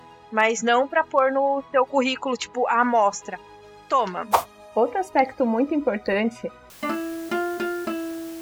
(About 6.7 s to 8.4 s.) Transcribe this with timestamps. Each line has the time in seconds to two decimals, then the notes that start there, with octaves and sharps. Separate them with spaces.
6.83 D4
6.89 E4
7.31 F4
7.60 F4
7.87 E4